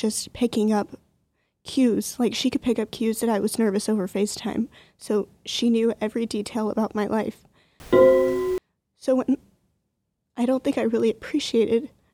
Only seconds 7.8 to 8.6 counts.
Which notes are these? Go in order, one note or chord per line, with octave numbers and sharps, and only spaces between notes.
C4 F#4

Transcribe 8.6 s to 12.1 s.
So when I don't think I really appreciated